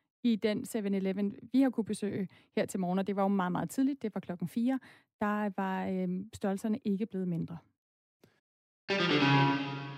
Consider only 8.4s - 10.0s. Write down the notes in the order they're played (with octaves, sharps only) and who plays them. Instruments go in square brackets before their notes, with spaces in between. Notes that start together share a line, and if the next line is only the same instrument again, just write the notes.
[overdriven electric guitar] G3
F3
D3
C#3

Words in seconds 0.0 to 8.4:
i den 7-Eleven, vi har kunne besøge her til morgen, og det var jo meget, meget tidligt, det var klokken 4, der var øh, størrelserne ikke blevet mindre.